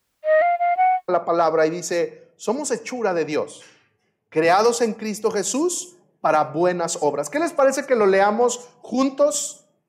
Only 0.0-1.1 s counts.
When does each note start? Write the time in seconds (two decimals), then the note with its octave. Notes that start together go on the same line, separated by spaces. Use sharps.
0.24 D#5
0.42 F5
0.59 F5
0.77 F#5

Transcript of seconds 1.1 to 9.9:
la palabra y dice, somos hechura de Dios creados en Cristo Jesús para buenas obras. ¿Qué les parece que lo leamos juntos